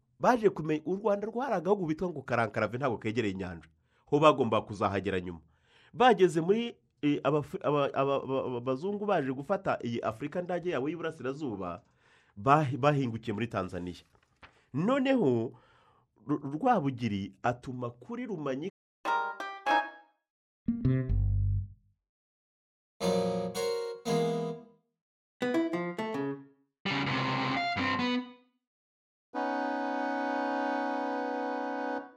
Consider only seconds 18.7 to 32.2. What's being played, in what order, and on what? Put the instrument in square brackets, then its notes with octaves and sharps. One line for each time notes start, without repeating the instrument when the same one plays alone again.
[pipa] G3 G#3 A#4
G4
[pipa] C#3 E3 D#4 [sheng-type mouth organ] G#5
[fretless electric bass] A#3
C3
G1
[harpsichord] F2 A#2 F#3 G3 D#4 D5
F#4 A#4 C5 C#5
E3 G#3 A#3 B3
[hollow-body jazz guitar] B3
E4
F3
A3
C#3
[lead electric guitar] C#3 G3
C#2 C3
F5
G2 C4
B3
[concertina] B3 C#4 D#4 B4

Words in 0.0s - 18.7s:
baje kumenya u rwanda rwari agahugu bitwa ngo karankarave ntabwo kegereye inyanja. Ho bagombaga kuzahagera nyuma. Bageze muri eh, abazungu baje gufata iyi afurika ndage yabo y'iburasirazuba bahi- bahingukiye muri tanzania. Noneho rwabugiri atuma kuri rumanyi